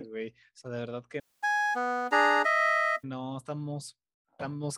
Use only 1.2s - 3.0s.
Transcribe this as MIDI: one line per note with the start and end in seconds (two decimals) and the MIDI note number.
1.43 1.74 80
1.75 2.07 59
2.12 2.42 62
2.12 2.42 68
2.12 2.42 82
2.45 2.95 75
2.45 2.95 76